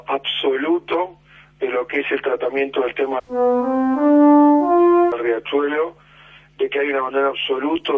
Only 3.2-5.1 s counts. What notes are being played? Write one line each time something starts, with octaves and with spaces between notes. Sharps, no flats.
B3
C4
D4
F4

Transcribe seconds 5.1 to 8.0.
del riachuelo, que hay un abandono absoluto